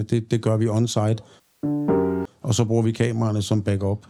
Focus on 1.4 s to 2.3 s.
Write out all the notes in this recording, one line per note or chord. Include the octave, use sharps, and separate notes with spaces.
D3
F#2 G4 A#4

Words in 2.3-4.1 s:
og så bruger vi kameraerne som backup.